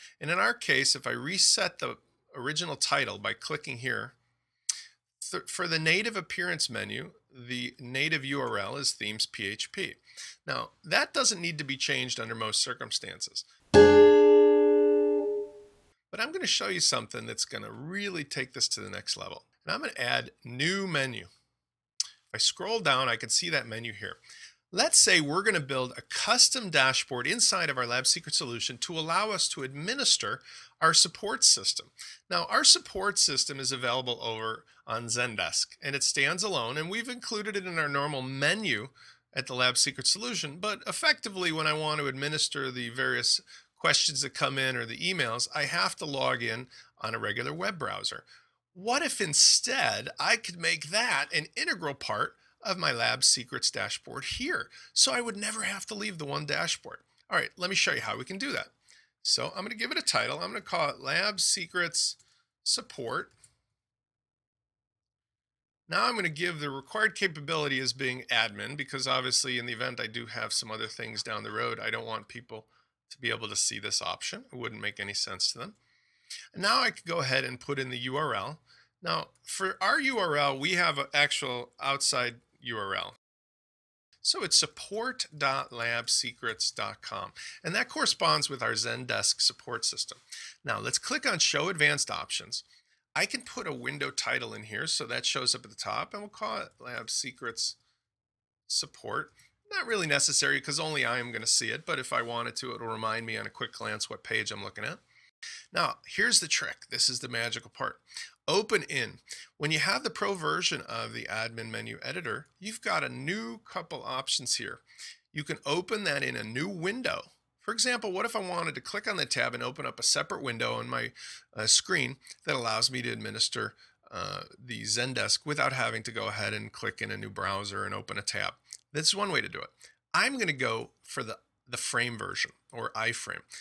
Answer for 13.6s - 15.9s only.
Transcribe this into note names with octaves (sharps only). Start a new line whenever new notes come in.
D4 G#4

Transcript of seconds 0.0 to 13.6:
And in our case, if I reset the original title by clicking here. Th for the native appearance menu, the native URL is themes PHP. Now, that doesn't need to be changed under most circumstances,